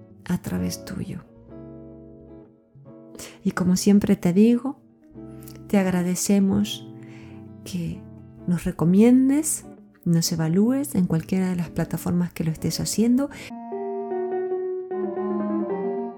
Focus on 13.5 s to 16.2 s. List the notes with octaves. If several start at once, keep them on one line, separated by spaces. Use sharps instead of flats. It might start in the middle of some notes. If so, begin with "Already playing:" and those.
Already playing: A#3
G4
F#4
F#4
F#4
G#3 F#4
G3 F4
G#3 F#4
F4
D#4
E4
G3 F4
F#3 G4
A#3
A#3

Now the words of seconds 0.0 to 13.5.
a través tuyo. Y como siempre te digo, te agradecemos que nos recomiendes, nos evalúes en cualquiera de las plataformas que lo estés haciendo